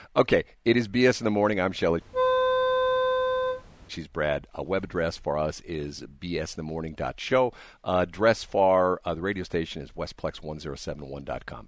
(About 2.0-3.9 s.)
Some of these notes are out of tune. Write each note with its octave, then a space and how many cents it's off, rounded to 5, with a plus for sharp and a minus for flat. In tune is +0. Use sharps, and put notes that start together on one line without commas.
C5 -35